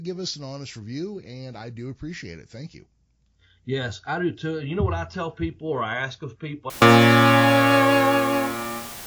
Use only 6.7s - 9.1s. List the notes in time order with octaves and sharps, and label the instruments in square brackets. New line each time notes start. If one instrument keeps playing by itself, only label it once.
[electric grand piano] A#2 [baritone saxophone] C#4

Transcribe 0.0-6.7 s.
give us an honest review, and I do appreciate it. Thank you. Yes, I do too. You know what I tell people or I ask of people?